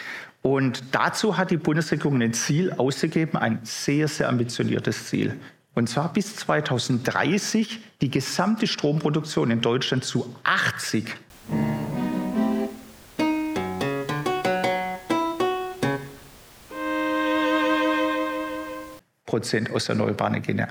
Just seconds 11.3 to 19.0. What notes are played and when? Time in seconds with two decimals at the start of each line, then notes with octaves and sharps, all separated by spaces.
11.46 D2 A#2 D3 D#3 A3
11.89 F#3 G3 B3 D#4
12.32 A3 C4 E4 G4
13.19 D#4
13.56 F#2
13.81 C#3
14.09 D3
14.26 F#4
14.45 F#3
14.64 F#3
15.10 E4
15.40 F#4
15.83 C#3
16.74 D#4 C5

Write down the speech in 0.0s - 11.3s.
Und dazu hat die Bundesregierung ein Ziel ausgegeben, ein sehr, sehr ambitioniertes Ziel. Und zwar bis 2030 die gesamte Stromproduktion in Deutschland zu 80